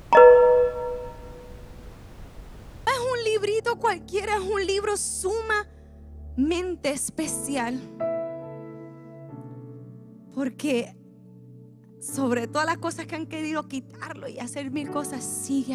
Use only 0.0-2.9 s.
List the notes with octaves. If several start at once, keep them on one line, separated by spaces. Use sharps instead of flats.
B4 D#5 A#5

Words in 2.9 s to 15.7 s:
es un librito cualquiera, es un libro sumamente especial. Porque sobre todas las cosas que han querido quitarlo y hacer mil cosas, sigue